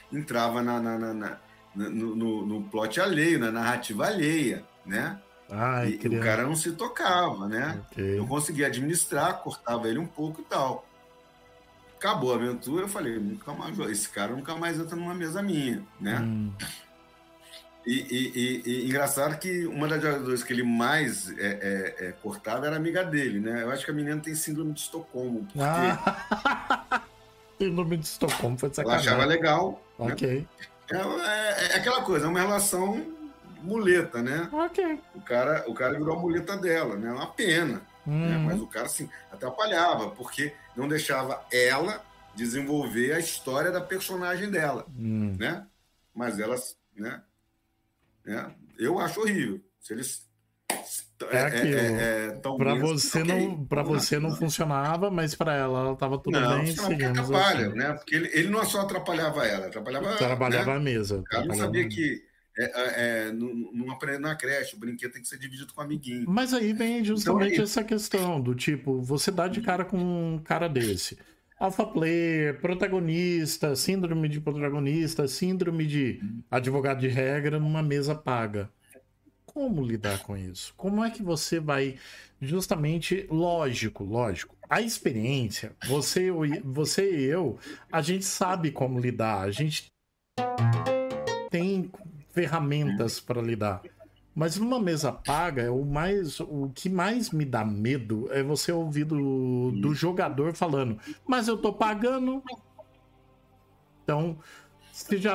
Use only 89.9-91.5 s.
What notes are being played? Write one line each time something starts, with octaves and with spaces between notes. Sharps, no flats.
B3
A#2
E2
C4
D2
A#4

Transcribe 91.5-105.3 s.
tem ferramentas para lidar. Mas numa mesa paga, o, mais, o que mais me dá medo é você ouvir do, do jogador falando, mas eu tô pagando. Então, você já